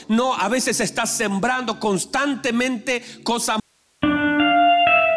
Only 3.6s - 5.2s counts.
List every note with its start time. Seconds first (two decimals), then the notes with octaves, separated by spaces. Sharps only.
4.03 D4
4.40 F5
4.87 E5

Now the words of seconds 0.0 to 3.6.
no, a veces estás sembrando constantemente cosas